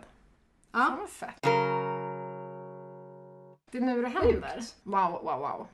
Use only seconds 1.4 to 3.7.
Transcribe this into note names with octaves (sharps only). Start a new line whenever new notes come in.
C#3 F#3 A#4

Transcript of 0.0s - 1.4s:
Ja, vad fett.